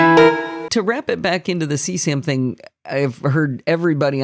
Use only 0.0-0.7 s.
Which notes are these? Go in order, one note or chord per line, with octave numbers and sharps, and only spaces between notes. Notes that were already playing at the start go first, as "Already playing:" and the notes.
Already playing: E3 E4
A#4